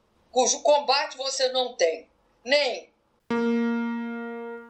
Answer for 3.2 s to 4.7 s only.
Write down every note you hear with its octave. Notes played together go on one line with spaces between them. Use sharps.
A#3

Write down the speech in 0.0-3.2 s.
cujo combate você não tem nem